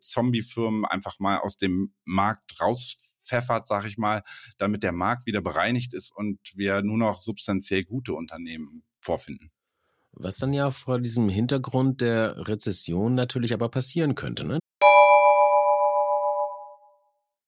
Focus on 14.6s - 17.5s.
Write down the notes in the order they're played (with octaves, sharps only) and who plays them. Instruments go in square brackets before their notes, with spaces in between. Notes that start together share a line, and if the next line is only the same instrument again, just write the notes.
[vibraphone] D5 G#5 B5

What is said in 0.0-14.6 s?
Zombie-Firmen einfach mal aus dem Markt rauspfeffert, sag ich mal, damit der Markt wieder bereinigt ist und wir nur noch substanziell gute Unternehmen vorfinden. Was dann ja vor diesem Hintergrund der Rezession natürlich aber passieren könnte, ne?